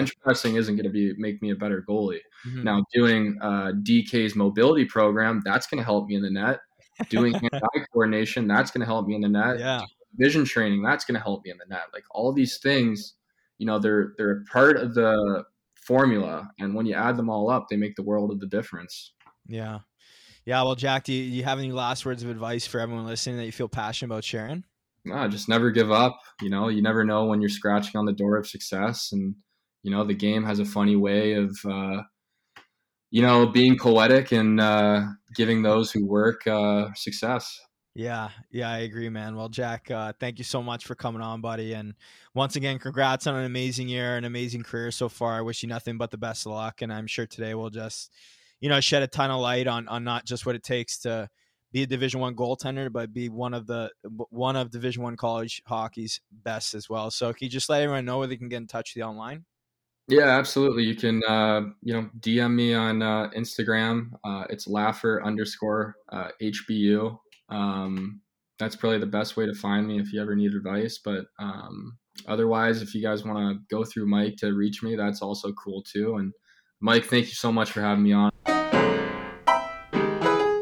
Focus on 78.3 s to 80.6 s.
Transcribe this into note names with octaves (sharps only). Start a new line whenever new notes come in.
D#4 D#5 F#5
F2 A#2 D3 F#3 G#3 C4
E5 G5 B5
D#3 G3 G#3
E3 G#4 B4
G#4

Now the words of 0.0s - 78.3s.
bench pressing isn't going to be make me a better goalie. Mm-hmm. Now doing uh, DK's mobility program, that's going to help me in the net. Doing hand-eye coordination, that's going to help me in the net. Yeah. Vision training, that's going to help me in the net. Like all these things, you know, they're they're a part of the formula, and when you add them all up, they make the world of the difference. Yeah. Yeah, well, Jack, do you, do you have any last words of advice for everyone listening that you feel passionate about sharing? No, just never give up. You know, you never know when you're scratching on the door of success, and you know the game has a funny way of, uh, you know, being poetic and uh, giving those who work uh, success. Yeah, yeah, I agree, man. Well, Jack, uh, thank you so much for coming on, buddy. And once again, congrats on an amazing year, an amazing career so far. I wish you nothing but the best of luck, and I'm sure today will just, you know, shed a ton of light on on not just what it takes to be a Division One goaltender, but be one of the one of Division One college hockey's best as well. So can you just let everyone know where they can get in touch with you online? Yeah, absolutely. You can uh, you know DM me on uh, Instagram. Uh, it's Laffer underscore uh, HBU. Um, that's probably the best way to find me if you ever need advice. But um, otherwise, if you guys want to go through Mike to reach me, that's also cool too. And Mike, thank you so much for having me on.